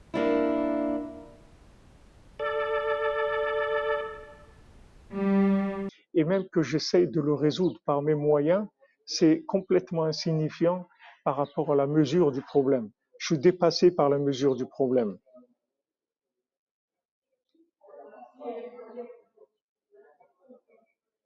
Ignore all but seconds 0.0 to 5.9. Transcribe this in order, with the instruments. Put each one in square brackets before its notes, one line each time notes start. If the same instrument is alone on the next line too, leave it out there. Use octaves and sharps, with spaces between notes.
[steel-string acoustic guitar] A#3 D4 E4
[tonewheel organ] A4 D5
[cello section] G3